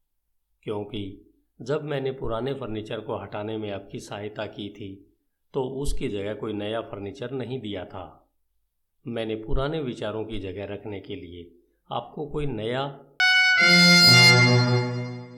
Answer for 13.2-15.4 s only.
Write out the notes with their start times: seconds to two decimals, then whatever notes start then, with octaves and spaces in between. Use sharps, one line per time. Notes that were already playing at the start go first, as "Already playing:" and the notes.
Already playing: F#5
13.57 F3 F5
14.04 B2